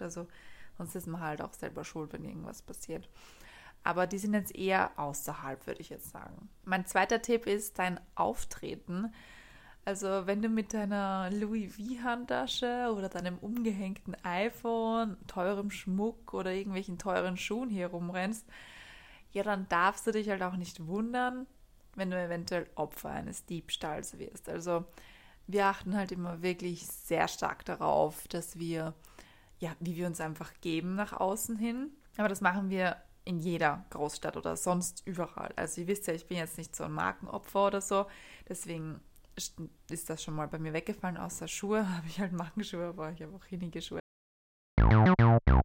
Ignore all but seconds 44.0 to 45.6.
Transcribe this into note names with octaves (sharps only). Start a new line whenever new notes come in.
A1
A2
F#3
A#2
C2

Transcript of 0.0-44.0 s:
Also sonst ist man halt auch selber schuld, wenn irgendwas passiert. Aber die sind jetzt eher außerhalb, würde ich jetzt sagen. Mein zweiter Tipp ist dein Auftreten Also wenn du mit deiner Louis V-Handtasche oder deinem umgehängten iPhone, teurem Schmuck oder irgendwelchen teuren Schuhen hier rumrennst, ja, dann darfst du dich halt auch nicht wundern, wenn du eventuell Opfer eines Diebstahls wirst. Also wir achten halt immer wirklich sehr stark darauf, dass wir, ja, wie wir uns einfach geben nach außen hin. Aber das machen wir in jeder Großstadt oder sonst überall. Also ihr wisst ja, ich bin jetzt nicht so ein Markenopfer oder so, deswegen ist das schon mal bei mir weggefallen. Außer Schuhe habe ich halt Markenschuhe, aber ich habe auch hinnige Schuhe.